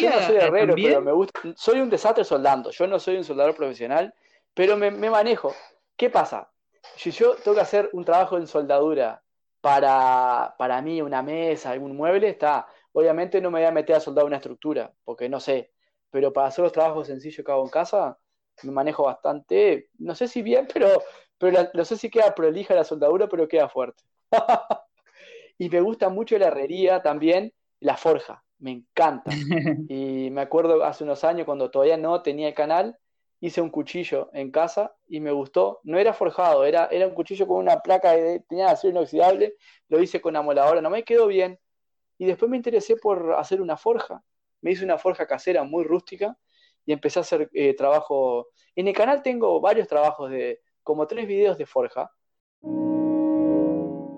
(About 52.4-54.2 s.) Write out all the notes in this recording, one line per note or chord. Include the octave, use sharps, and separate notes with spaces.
B1 A#2 C#4 D#4
F#1 E2 C#3 E3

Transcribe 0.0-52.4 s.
yo no soy herrero, pero me gusta. Soy un desastre soldando. Yo no soy un soldador profesional, pero me, manejo. ¿Qué pasa? Si yo tengo que hacer un trabajo en soldadura para, para mí, una mesa, algún mueble, está. Obviamente no me voy a meter a soldar una estructura, porque no sé. Pero para hacer los trabajos sencillos que hago en casa, me manejo bastante, no sé si bien, pero, pero no sé si queda prolija la soldadura, pero queda fuerte. y me gusta mucho la herrería también, la forja, me encanta. y me acuerdo hace unos años cuando todavía no tenía el canal, hice un cuchillo en casa y me gustó. No era forjado, era, era un cuchillo con una placa de tenía acero inoxidable, lo hice con amoladora, no me quedó bien. Y después me interesé por hacer una forja. Me hice una forja casera muy rústica y empecé a hacer eh, trabajo. En el canal tengo varios trabajos de, como tres videos de forja,